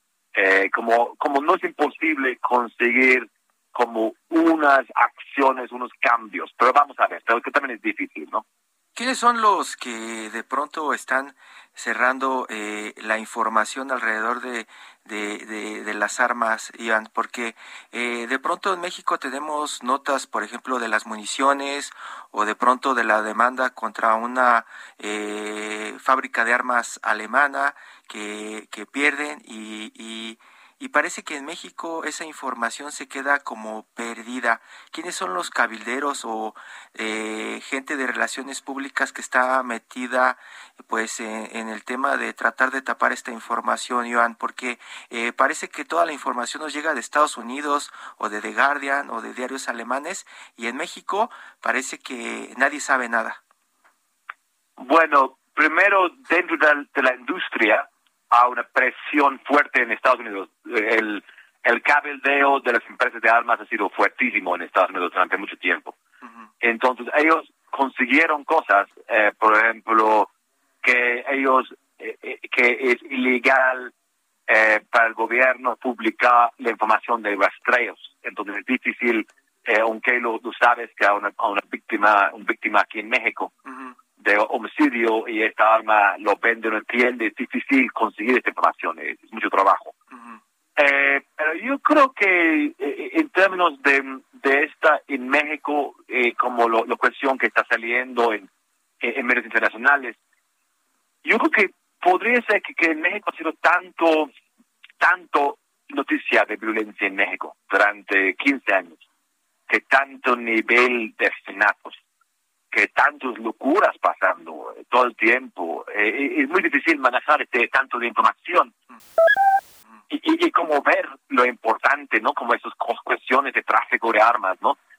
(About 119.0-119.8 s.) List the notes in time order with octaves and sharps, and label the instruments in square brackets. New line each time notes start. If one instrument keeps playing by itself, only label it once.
[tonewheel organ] E5
G#6
G5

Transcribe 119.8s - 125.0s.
y, y, como ver lo importante, ¿no? Como esas cuestiones de tráfico de armas, ¿no?